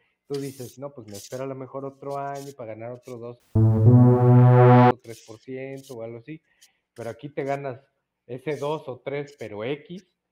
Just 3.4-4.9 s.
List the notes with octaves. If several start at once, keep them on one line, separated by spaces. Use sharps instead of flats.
A2
B2